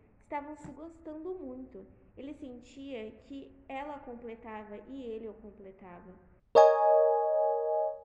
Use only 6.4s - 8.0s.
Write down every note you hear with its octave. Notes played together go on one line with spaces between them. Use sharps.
A#4 C#5 D#5 G#5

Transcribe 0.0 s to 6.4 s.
estavam se gostando muito. Ele sentia que ela completava e ele o completava.